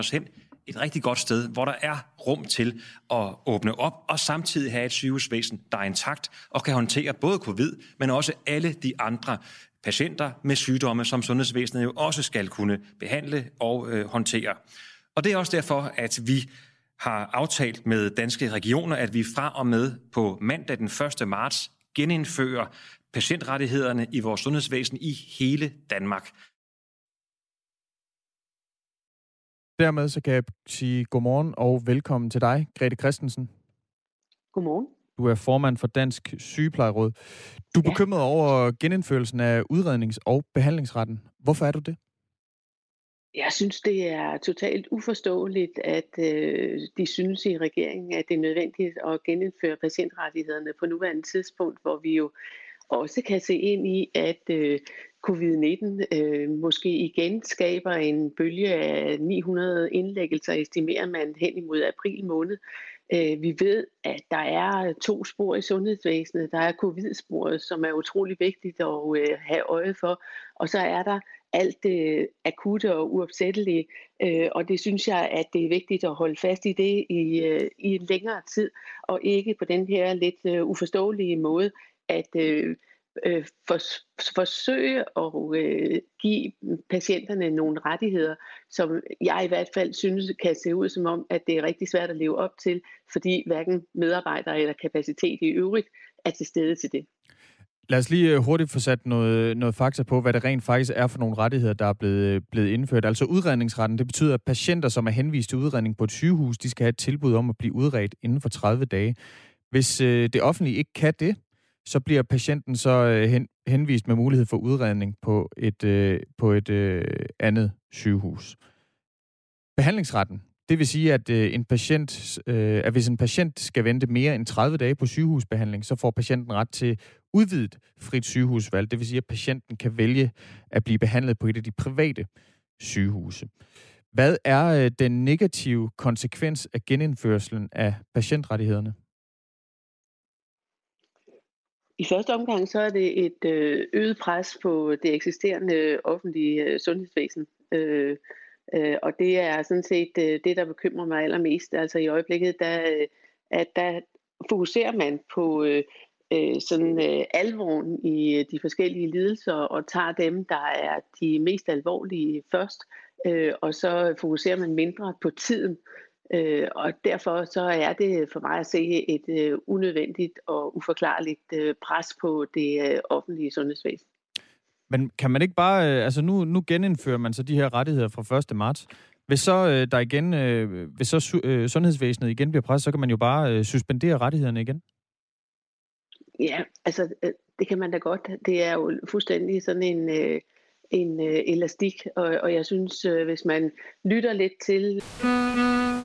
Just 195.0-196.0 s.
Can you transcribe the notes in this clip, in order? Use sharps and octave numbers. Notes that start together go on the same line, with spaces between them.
B3
B3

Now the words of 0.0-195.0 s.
os hen et rigtig godt sted, hvor der er rum til at åbne op, og samtidig have et sygehusvæsen, der er intakt og kan håndtere både covid, men også alle de andre patienter med sygdomme, som sundhedsvæsenet jo også skal kunne behandle og øh, håndtere. Og det er også derfor, at vi har aftalt med danske regioner, at vi fra og med på mandag den 1. marts genindfører patientrettighederne i vores sundhedsvæsen i hele Danmark. Dermed så kan jeg sige godmorgen og velkommen til dig, Grete Christensen. Godmorgen. Du er formand for Dansk Sygeplejeråd. Du er ja. bekymret over genindførelsen af udrednings- og behandlingsretten. Hvorfor er du det? Jeg synes, det er totalt uforståeligt, at øh, de synes i regeringen, at det er nødvendigt at genindføre patientrettighederne på nuværende tidspunkt, hvor vi jo også kan se ind i, at øh, covid-19 øh, måske igen skaber en bølge af 900 indlæggelser, estimerer man hen imod april måned. Øh, vi ved, at der er to spor i sundhedsvæsenet. Der er covid-sporet, som er utrolig vigtigt at øh, have øje for, og så er der alt det akutte og uopsættelige, øh, og det synes jeg, at det er vigtigt at holde fast i det i, øh, i en længere tid, og ikke på den her lidt øh, uforståelige måde, at øh, øh, for, forsøge at øh, give patienterne nogle rettigheder, som jeg i hvert fald synes kan se ud som om, at det er rigtig svært at leve op til, fordi hverken medarbejdere eller kapacitet i øvrigt er til stede til det. Lad os lige øh, hurtigt få sat noget, noget fakta på, hvad det rent faktisk er for nogle rettigheder, der er blevet, øh, blevet indført. Altså udredningsretten, det betyder, at patienter, som er henvist til udredning på et sygehus, de skal have et tilbud om at blive udredt inden for 30 dage. Hvis øh, det offentlige ikke kan det, så bliver patienten så øh, hen, henvist med mulighed for udredning på et, øh, på et øh, andet sygehus. Behandlingsretten, det vil sige, at, øh, en patient, øh, at hvis en patient skal vente mere end 30 dage på sygehusbehandling, så får patienten ret til udvidet frit sygehusvalg. Det vil sige, at patienten kan vælge at blive behandlet på et af de private sygehuse. Hvad er øh, den negative konsekvens af genindførselen af patientrettighederne? I første omgang så er det et øh, øget pres på det eksisterende offentlige øh, sundhedsvæsen. Øh, øh, og det er sådan set øh, det, der bekymrer mig allermest. Altså i øjeblikket, der, at der fokuserer man på øh, sådan øh, alvoren i de forskellige lidelser og tager dem, der er de mest alvorlige først. Øh, og så fokuserer man mindre på tiden. Øh, og derfor så er det for mig at se et øh, unødvendigt og uforklarligt øh, pres på det øh, offentlige sundhedsvæsen. Men kan man ikke bare, øh, altså nu, nu genindfører man så de her rettigheder fra 1. marts. Hvis så øh, der igen, øh, hvis så øh, sundhedsvæsenet igen bliver presset, så kan man jo bare øh, suspendere rettighederne igen. Ja, altså øh, det kan man da godt. Det er jo fuldstændig sådan en øh, en øh, elastik, og, og jeg synes, øh, hvis man lytter lidt til,